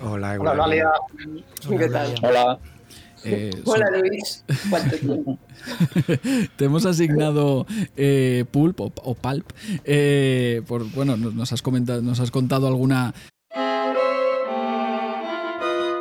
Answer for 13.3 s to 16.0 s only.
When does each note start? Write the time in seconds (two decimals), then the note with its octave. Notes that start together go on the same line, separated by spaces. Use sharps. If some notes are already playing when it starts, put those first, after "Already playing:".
13.53 C4 G#4 E5
13.94 C5 C#5 E5
14.46 A3 A#3 G4
15.24 E4 F4
15.59 F4 B4 D#5 D#6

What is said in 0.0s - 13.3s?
Hola, Hola. ¿Qué tal? Hola. Eh, Hola Luis. Te hemos asignado eh, Pulp o, o Pulp. Eh, por, bueno, nos has comentado, nos has contado alguna,